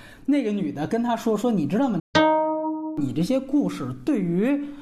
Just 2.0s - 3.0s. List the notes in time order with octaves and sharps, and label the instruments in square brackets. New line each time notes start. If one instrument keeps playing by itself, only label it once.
[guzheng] D#4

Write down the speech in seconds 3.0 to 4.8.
你这些故事对于